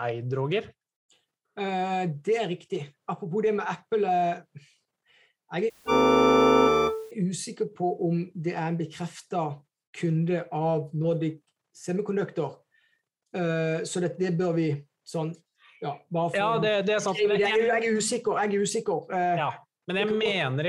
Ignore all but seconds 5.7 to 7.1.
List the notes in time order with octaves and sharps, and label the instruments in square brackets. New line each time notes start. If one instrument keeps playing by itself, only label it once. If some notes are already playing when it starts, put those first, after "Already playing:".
[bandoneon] D#2 D6 [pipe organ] C4 B4 A#5 [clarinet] A4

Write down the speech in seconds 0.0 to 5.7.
eid, Roger? Uh, det er riktig. Apropos det med Apple. Uh, jeg